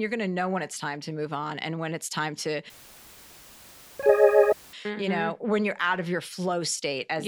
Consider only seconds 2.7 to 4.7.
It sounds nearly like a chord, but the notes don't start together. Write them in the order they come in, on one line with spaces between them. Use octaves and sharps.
C#5 G#5 G#4 D#5